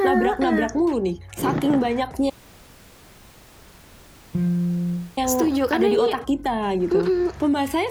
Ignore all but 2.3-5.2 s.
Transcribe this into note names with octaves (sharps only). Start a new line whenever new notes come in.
F3